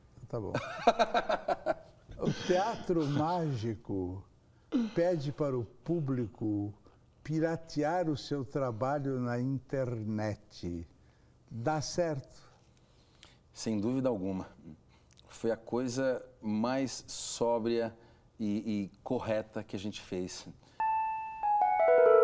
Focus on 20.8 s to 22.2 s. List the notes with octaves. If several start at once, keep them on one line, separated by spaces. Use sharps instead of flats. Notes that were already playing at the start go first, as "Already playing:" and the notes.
Already playing: A5
G#5
F#5
E5
B4
A#4
A4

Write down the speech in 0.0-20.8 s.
Tá bom. o teatro mágico pede para o público piratear o seu trabalho na internet. Dá certo? Sem dúvida alguma. Foi a coisa mais sóbria e, e correta que a gente fez.